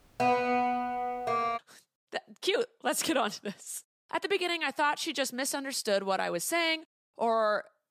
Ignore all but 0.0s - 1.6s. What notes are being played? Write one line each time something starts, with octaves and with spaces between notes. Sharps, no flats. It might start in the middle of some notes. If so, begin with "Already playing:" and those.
B3
A#3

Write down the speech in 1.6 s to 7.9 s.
That- cute. Let's get on to this. At the beginning, I thought she just misunderstood what I was saying, or